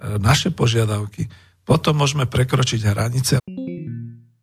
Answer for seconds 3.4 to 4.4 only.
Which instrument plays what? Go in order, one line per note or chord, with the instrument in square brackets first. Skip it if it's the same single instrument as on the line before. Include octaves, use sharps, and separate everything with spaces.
[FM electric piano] F#3
C4
F3
D#3
A#2